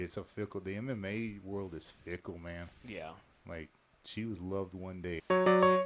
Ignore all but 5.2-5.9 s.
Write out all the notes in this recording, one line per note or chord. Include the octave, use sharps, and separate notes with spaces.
F#3 C#5
F#3 D5
C#5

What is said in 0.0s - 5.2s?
It's a fickle. The MMA world is fickle, man. Yeah. Like she was loved one day.